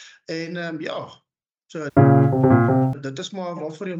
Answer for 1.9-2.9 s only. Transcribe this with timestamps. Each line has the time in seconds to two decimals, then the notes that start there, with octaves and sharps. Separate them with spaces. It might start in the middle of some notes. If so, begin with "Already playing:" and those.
1.97 A#2 C#3
2.32 C3
2.43 C3
2.50 A#2
2.68 C3